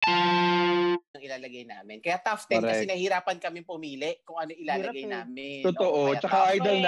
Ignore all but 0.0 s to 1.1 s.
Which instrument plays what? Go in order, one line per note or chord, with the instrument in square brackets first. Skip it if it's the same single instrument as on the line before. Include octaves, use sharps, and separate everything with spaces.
[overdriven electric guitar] F4 A5